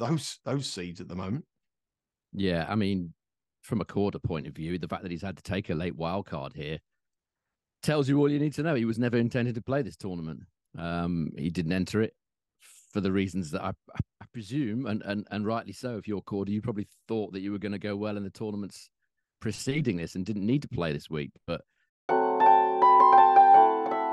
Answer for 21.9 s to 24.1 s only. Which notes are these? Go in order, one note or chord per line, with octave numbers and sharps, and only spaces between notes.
F#3 A3 C4 F#5
A5
G5
B5
C6
G5
A5
G5
A3 E4 F#5
F#5
E5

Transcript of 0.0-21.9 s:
Those those seeds at the moment. Yeah, I mean, from a Korda point of view, the fact that he's had to take a late wild card here tells you all you need to know. He was never intended to play this tournament. Um, he didn't enter it for the reasons that I, I presume, and, and and rightly so. If you're Korda, you probably thought that you were going to go well in the tournaments preceding this and didn't need to play this week, but